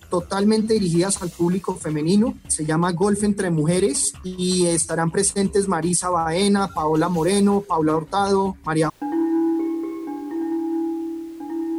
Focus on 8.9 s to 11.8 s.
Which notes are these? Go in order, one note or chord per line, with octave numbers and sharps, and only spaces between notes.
D4
E4
G4
G4
D4
E4
D4
E4
D4
E4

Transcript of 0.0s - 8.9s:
totalmente dirigidas al público femenino. Se llama Golf entre Mujeres y estarán presentes Marisa Baena, Paola Moreno, Paula Hurtado, María